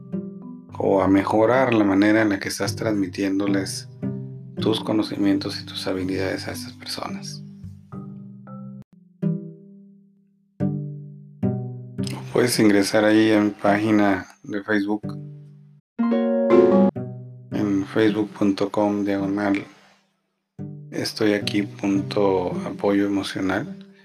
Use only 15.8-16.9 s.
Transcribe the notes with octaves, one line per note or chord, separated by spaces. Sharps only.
A#3 C6
F#4 A#4 C#5
F2 G#2 B2 F4 F#4 A4
G3 G#5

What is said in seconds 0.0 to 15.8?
o a mejorar la manera en la que estás transmitiéndoles tus conocimientos y tus habilidades a estas personas. Puedes ingresar ahí en mi página de Facebook,